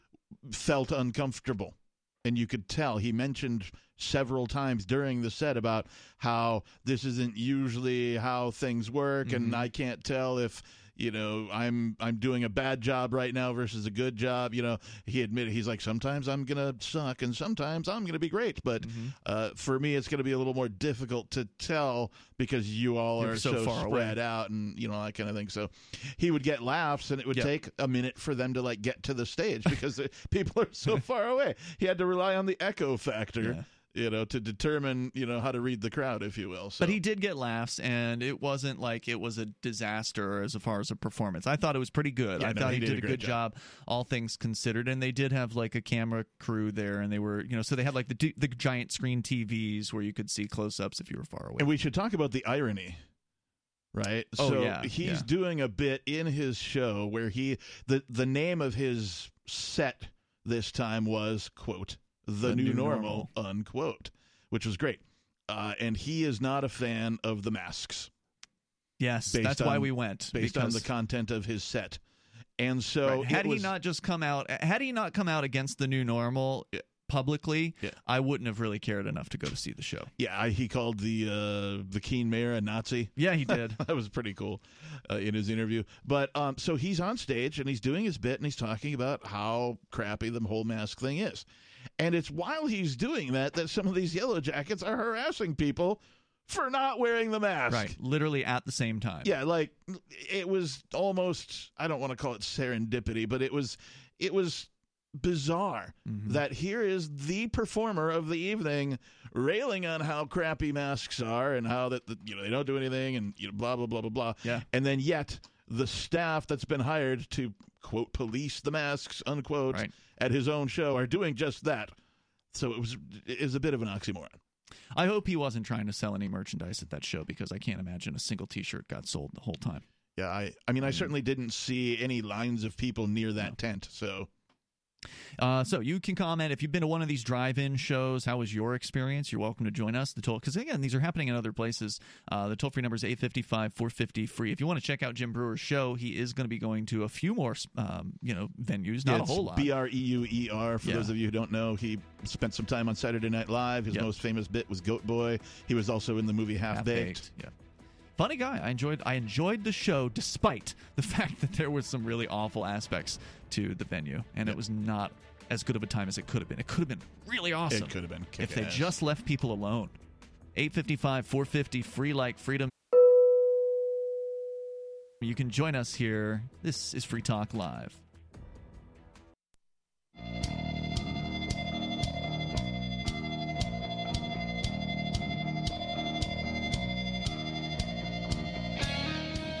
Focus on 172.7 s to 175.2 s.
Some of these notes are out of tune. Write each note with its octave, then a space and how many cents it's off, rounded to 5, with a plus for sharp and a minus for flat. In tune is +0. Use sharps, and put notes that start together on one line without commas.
B4 +5